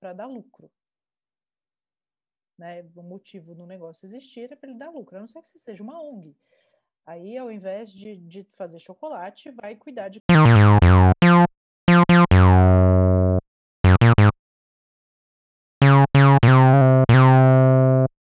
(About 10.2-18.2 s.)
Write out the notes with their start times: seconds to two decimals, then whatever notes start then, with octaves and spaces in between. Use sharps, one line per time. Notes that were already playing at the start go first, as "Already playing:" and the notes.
10.29 F3
10.35 D#3
10.45 A#2
10.56 G#2
10.82 F2
10.89 F#2
11.22 F3
11.88 F3
12.09 F3
12.31 F#2
13.84 F#2
14.01 A#2
14.18 G#2
15.82 C#3
16.15 C#3
16.43 A#2
16.48 C3
16.73 C#3
16.81 C3
17.09 A#2
17.14 C3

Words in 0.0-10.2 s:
para dar lucro. Né? O motivo do negócio existir é para ele dar lucro, a não ser que você seja uma ONG. Aí, ao invés de, de fazer chocolate, vai cuidar de